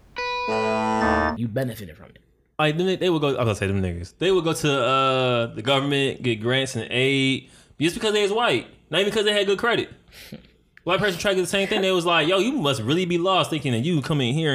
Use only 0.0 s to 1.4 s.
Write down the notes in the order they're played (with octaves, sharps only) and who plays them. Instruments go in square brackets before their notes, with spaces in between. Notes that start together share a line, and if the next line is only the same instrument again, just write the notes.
[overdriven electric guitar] B4
[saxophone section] A2 [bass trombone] A3
[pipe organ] D#2 D#4 A6